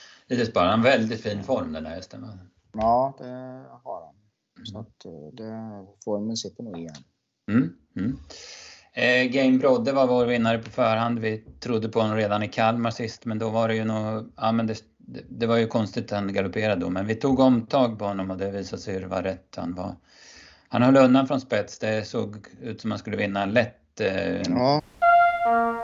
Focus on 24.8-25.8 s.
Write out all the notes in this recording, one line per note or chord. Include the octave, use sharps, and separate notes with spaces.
F5
A#3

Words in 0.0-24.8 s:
lite sparad. Han väldigt fin form den där hästen. Ja, det har han. Så att eh, det, formen sitter nog igen. Mm, mm. Eh, Game Brodde var vår vinnare på förhand. Vi trodde på honom redan i Kalmar sist, men då var det ju nog, ja men det, det var ju konstigt att han galopperade då, men vi tog omtag på honom och det visade sig vara rätt. Han, var, han höll undan från spets. Det såg ut som han skulle vinna lätt eh, ja.